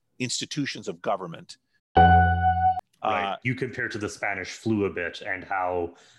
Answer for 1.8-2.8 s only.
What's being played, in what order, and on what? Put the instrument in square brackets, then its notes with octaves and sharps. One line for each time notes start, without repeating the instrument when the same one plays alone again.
[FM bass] F2 [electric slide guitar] F#5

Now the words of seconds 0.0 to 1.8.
institutions of government.